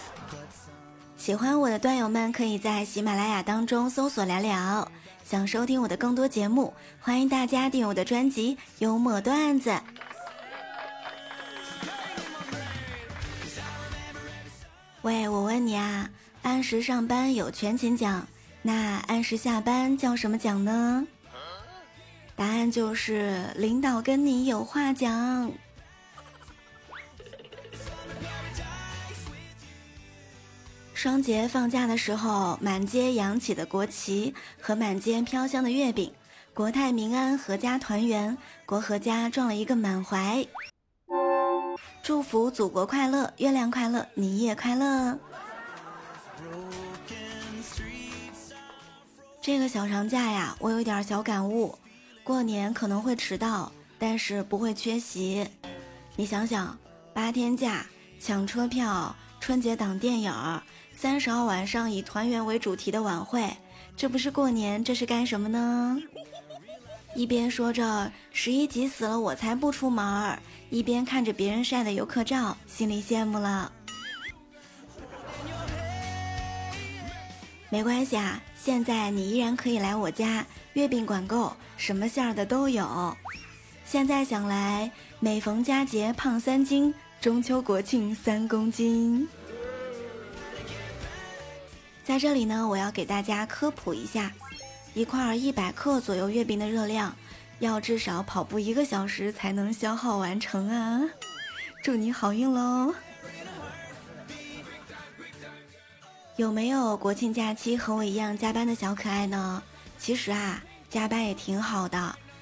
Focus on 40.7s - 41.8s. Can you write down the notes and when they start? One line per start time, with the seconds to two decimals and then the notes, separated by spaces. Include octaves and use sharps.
41.10 C#4 F4 G5 A5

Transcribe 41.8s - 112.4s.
祝福祖国快乐，月亮快乐，你也快乐。这个小长假呀，我有一点小感悟。过年可能会迟到，但是不会缺席。你想想，八天假，抢车票，春节档电影，三十号晚上以团圆为主题的晚会，这不是过年，这是干什么呢？一边说着十一急死了，我才不出门一边看着别人晒的游客照，心里羡慕了。没关系啊。现在你依然可以来我家，月饼管够，什么馅儿的都有。现在想来，每逢佳节胖三斤，中秋国庆三公斤。在这里呢，我要给大家科普一下，一块一百克左右月饼的热量，要至少跑步一个小时才能消耗完成啊！祝你好运喽！有没有国庆假期和我一样加班的小可爱呢？其实啊，加班也挺好的。